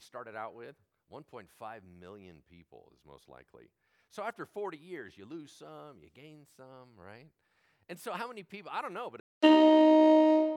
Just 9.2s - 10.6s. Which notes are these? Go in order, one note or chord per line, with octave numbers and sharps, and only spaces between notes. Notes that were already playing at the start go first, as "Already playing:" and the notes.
D#4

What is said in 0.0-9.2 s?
started out with? 1.5 million people is most likely. So after 40 years, you lose some, you gain some, right? And so how many people? I don't know, but